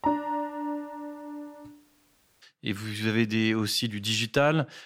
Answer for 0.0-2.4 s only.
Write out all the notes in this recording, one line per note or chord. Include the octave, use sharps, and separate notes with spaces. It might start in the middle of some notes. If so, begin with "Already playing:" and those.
D4 A#5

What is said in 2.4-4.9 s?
et vous avez des, aussi du digital.